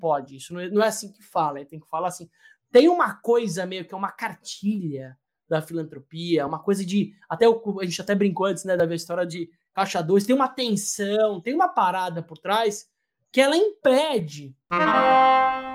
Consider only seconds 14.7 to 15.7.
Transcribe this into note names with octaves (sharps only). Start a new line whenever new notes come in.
F3
D#4
A3
C4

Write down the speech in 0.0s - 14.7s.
pode. Isso não é, não é assim que fala. Tem que falar assim. Tem uma coisa meio que é uma cartilha da filantropia, uma coisa de. Até o, a gente até brincou antes, né, da história de caixa 2, tem uma tensão, tem uma parada por trás que ela impede